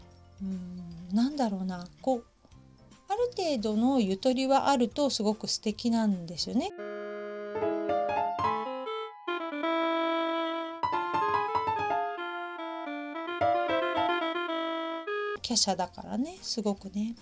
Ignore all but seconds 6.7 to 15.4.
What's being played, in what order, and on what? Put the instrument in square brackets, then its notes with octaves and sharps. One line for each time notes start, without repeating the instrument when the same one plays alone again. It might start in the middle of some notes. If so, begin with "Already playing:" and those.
Already playing: [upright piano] F4
[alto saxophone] G#3
[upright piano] A4
E4 G#4
D5 F5
G#5
F5 A5
C6
[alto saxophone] A3 [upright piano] G#5 B5
[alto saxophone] C4
A4
F4
E4
D4
E4
[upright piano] B5
[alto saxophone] F4 [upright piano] A5 C6
[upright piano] A5 C6
[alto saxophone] G#4
[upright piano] C6
G#5 B5
[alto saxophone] A4
[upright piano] B5
A5
[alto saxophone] G#4 [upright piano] G#5
[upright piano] F5 A5
[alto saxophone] F4
E4
D4
E4
F4
[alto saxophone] E4 [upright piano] D5 F5
[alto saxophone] F4
[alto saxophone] E4 [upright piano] C5 E5
[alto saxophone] F4
[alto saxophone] E4 [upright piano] F5 A5
[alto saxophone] F4
E4
F4
E4
G#4